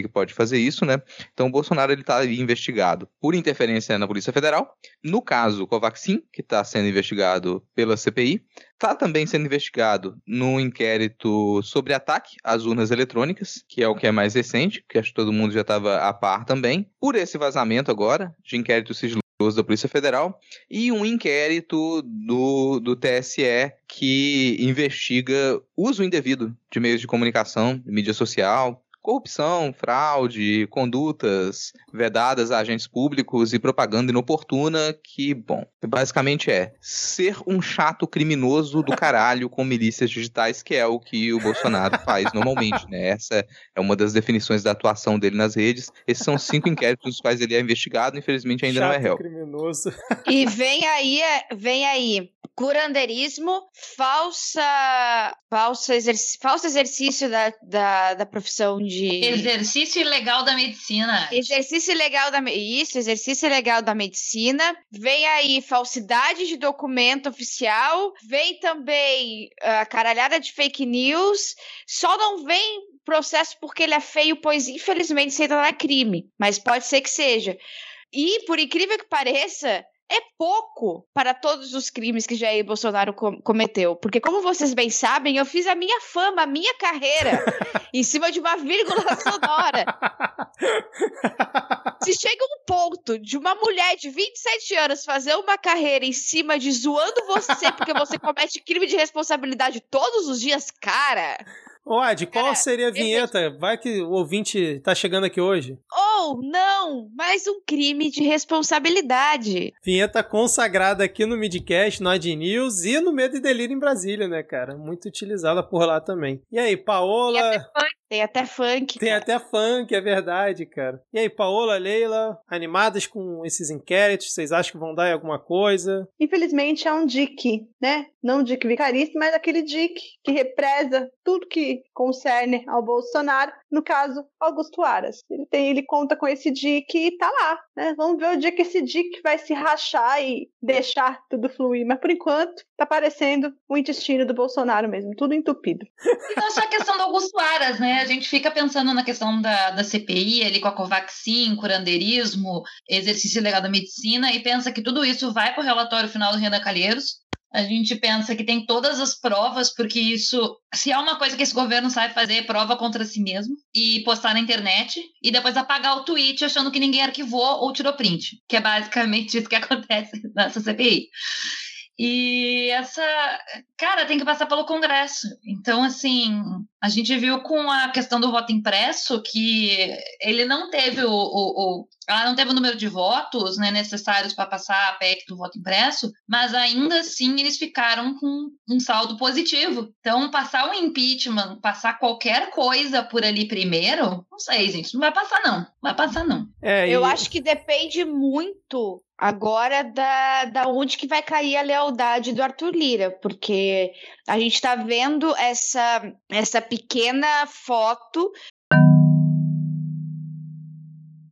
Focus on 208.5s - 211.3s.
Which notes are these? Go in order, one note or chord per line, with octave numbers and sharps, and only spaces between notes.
D#3 F#3 B3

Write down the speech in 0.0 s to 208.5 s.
que pode fazer isso, né? Então o Bolsonaro ele está ali investigado por interferência na Polícia Federal. No caso Covaxin, que está sendo investigado pela CPI, Está também sendo investigado no inquérito sobre ataque às urnas eletrônicas, que é o que é mais recente, que acho que todo mundo já estava a par também, por esse vazamento agora de inquérito sigiloso da Polícia Federal, e um inquérito do, do TSE que investiga uso indevido de meios de comunicação, mídia social, corrupção, fraude, condutas vedadas a agentes públicos e propaganda inoportuna, que, bom, basicamente é ser um chato criminoso do caralho com milícias digitais, que é o que o Bolsonaro faz normalmente, né? Essa é uma das definições da atuação dele nas redes. Esses são cinco inquéritos nos quais ele é investigado, infelizmente ainda não é Chato réu. criminoso. E vem aí, vem aí, curandeirismo, falsa, falsa exerc- falso exercício da, da, da profissão de de. Exercício ilegal da medicina. Exercício ilegal da isso, exercício ilegal da medicina. Vem aí falsidade de documento oficial. Vem também a caralhada de fake news. Só não vem processo porque ele é feio, pois infelizmente isso ainda não é crime. Mas pode ser que seja. E, por incrível que pareça, é pouco para todos os crimes que Jair Bolsonaro com cometeu. Porque, como vocês bem sabem, eu fiz a minha fama, a minha carreira, em cima de uma vírgula sonora. Se chega um ponto de uma mulher de 27 anos fazer uma carreira em cima de zoando você porque você comete crime de responsabilidade todos os dias, cara. Ô, Ad, qual Cara, seria a vinheta? Vai que o ouvinte tá chegando aqui hoje. Ou oh, não, mais um crime de responsabilidade. Vinheta consagrada aqui no Midcast, no Ad News e no Medo e Delírio em Brasília, né, cara? Muito utilizada por lá também. E aí, Paola? Tem até funk. Tem cara. até funk, é verdade, cara. E aí, Paola, Leila, animadas com esses inquéritos? Vocês acham que vão dar em alguma coisa? Infelizmente é um Dick, né? Não um Dick vicarista, mas aquele Dick que represa tudo que concerne ao Bolsonaro. No caso, Augusto Aras. Ele, tem, ele conta com esse Dick e tá lá, né? Vamos ver o dia que esse Dick vai se rachar e deixar tudo fluir. Mas por enquanto, tá parecendo o intestino do Bolsonaro mesmo, tudo entupido. Então, só a questão do Augusto Aras, né? A gente fica pensando na questão da, da CPI, ali com a Covaxin, curandeirismo, exercício legal da medicina, e pensa que tudo isso vai para o relatório final do Renan Calheiros. A gente pensa que tem todas as provas, porque isso, se é uma coisa que esse governo sabe fazer, é prova contra si mesmo e postar na internet e depois apagar o tweet achando que ninguém arquivou ou tirou print, que é basicamente isso que acontece nessa CPI. E essa, cara, tem que passar pelo Congresso. Então, assim, a gente viu com a questão do voto impresso que ele não teve o, o, o ela não teve o número de votos né, necessários para passar a PEC do voto impresso, mas ainda assim eles ficaram com um saldo positivo. Então, passar o impeachment, passar qualquer coisa por ali primeiro, não sei, gente, não vai passar não, vai passar não. É, e... Eu acho que depende muito agora da, da onde que vai cair a lealdade do Arthur Lira, porque a gente está vendo essa, essa pequena foto